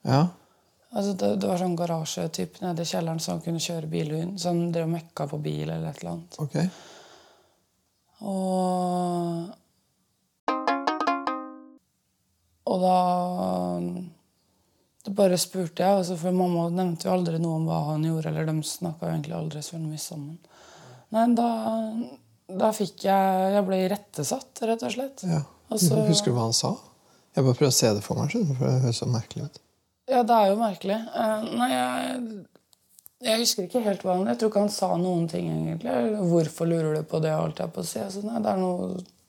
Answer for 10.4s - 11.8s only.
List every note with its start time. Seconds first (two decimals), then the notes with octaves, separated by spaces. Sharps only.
10.48 C4 D#4
10.67 C#4 F4
10.87 D#4 F#4
11.00 D#4
11.07 C#4 F4
11.27 C4 D#4